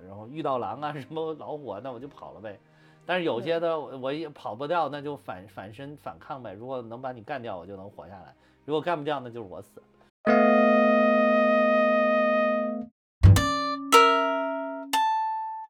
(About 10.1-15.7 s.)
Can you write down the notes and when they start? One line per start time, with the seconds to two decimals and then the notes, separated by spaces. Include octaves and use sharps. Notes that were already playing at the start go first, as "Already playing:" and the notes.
10.27 A3 B3 D#5 F5
13.23 G2 E3
13.36 C#4 D5
13.92 A#4 E5
14.93 A5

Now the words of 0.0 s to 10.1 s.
然后遇到狼啊 什么老虎啊，那我就跑了呗。但是有些的我我也跑不掉，那就反反身反抗呗。如果能把你干掉，我就能活下来；如果干不掉，那就是我死，